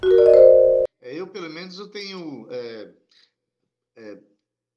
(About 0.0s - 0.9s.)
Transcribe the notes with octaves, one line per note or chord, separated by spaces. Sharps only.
F#4
A#4
D5
D#5
C5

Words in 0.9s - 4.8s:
é eu, pelo menos, eu tenho... É, é,